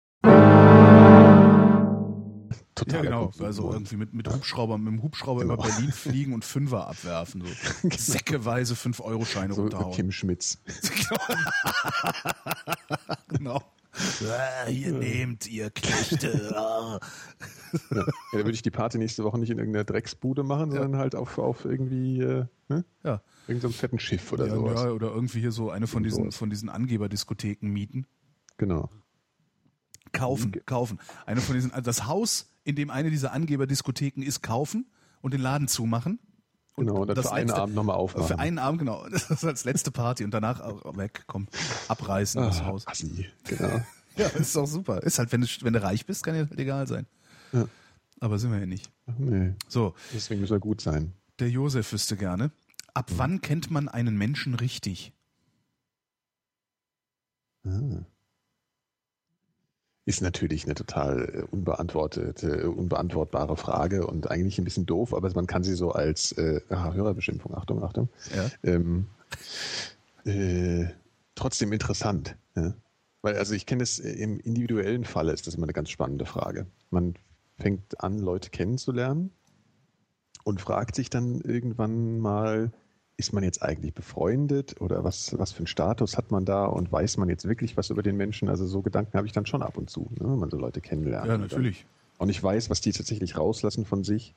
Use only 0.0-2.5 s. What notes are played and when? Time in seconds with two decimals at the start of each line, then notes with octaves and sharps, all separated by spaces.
0.24 G#2 D#3 G3 A3